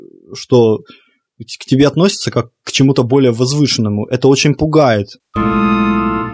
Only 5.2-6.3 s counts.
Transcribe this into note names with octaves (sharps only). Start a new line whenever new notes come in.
B1 A2 G#3 F4 A4 D#6